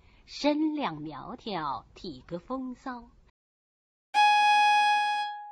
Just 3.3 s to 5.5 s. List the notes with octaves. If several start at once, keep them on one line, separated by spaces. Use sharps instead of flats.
G#5